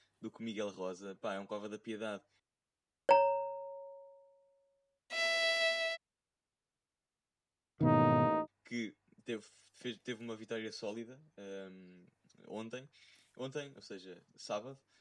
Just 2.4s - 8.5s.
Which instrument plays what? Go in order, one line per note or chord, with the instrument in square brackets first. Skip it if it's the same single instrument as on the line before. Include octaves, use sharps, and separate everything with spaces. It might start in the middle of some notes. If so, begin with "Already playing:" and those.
[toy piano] C#5 A#5
[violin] E5
[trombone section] A1 A#3 D#4 [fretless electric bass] G#2 B2 D#3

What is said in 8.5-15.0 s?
que teve, fez- teve uma vitória sólida hum, ontem, ontem, ou seja, sábado.